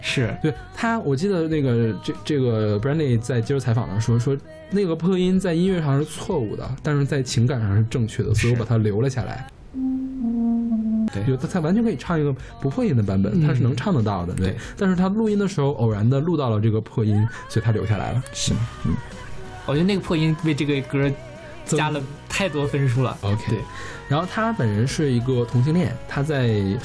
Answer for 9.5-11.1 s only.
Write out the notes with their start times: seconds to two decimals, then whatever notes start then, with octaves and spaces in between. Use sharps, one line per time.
9.75 C4
10.21 A#3
10.67 A3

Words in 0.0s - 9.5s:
是，对他，我记得那个这这个 Brandy 在接受采访的时候说，那个破音在音乐上是错误的，但是在情感上是正确的，所以我把它留了下来。